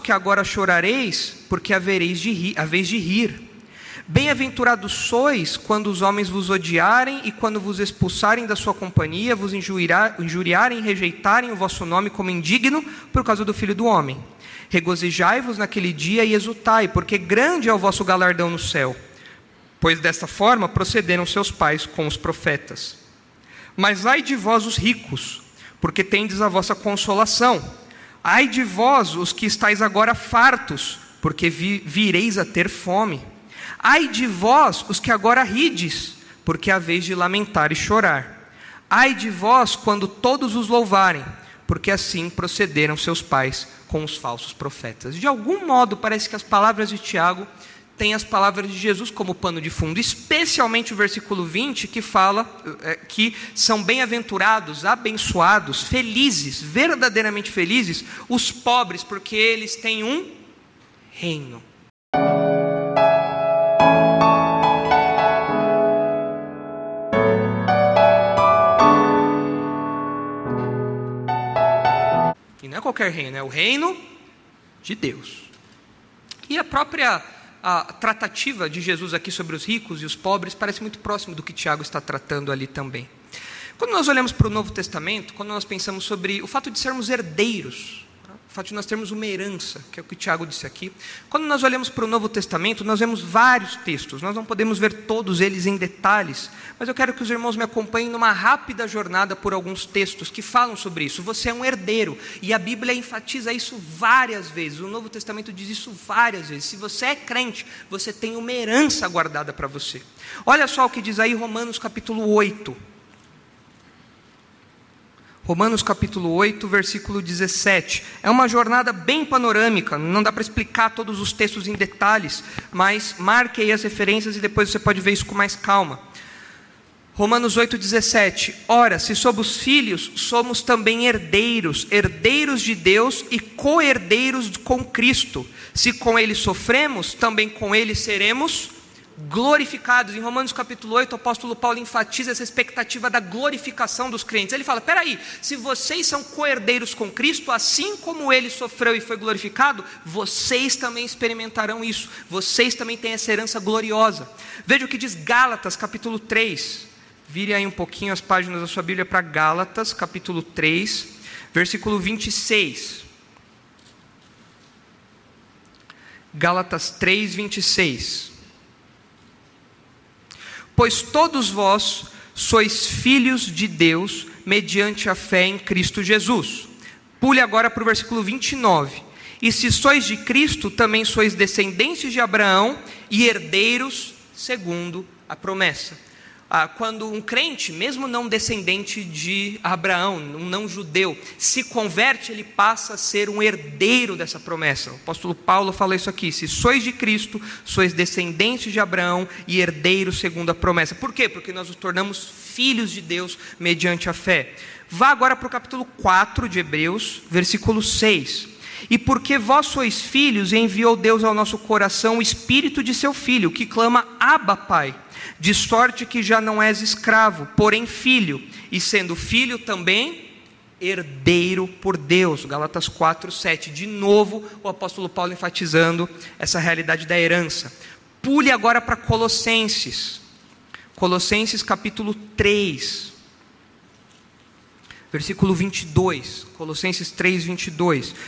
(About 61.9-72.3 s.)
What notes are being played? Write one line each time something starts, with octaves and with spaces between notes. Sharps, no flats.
C#3 E3 G#3 C#4 D5 F#5
E5 G#5
E3 A3 C#4 G#5 B5
A5 C#6
G#5 B5
B5
F#5 A5
E5 G#5
D3 G#3 B3
A2 F#3 B3 A4 C#5
D5 F#5
E5 G#5
B5 D6
D3 G#3 B3 A5 C#6
B2 G#3 B3
F#5 A5
E5 G#5
F#5 A5
E3 B3